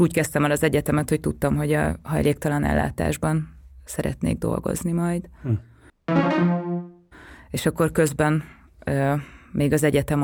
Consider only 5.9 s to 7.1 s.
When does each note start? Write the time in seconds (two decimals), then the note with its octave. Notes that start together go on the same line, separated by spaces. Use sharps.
6.08 E3
6.16 C#4
6.23 F3
6.30 D#4
6.38 F3